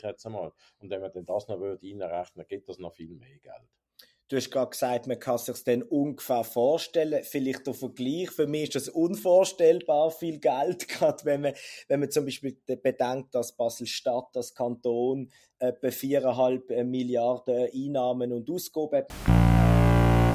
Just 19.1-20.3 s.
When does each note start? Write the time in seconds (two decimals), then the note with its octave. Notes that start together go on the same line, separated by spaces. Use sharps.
19.28 A#1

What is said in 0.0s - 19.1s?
jetzt einmal. Und wenn man denn das noch würde gibt das noch viel mehr Geld. Du hast gerade gesagt, man kann sich dann ungefähr vorstellen. Vielleicht der Vergleich. Für mich ist das unvorstellbar viel Geld, gerade wenn man, wenn man zum Beispiel bedenkt, dass Basel-Stadt, das Kanton, etwa viereinhalb äh, Milliarden Einnahmen und Ausgaben hat.